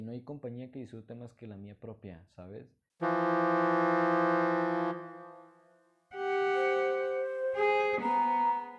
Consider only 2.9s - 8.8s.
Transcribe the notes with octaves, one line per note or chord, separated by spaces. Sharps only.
E3 F3
G4 F#5
C5
G#4
B3 A#5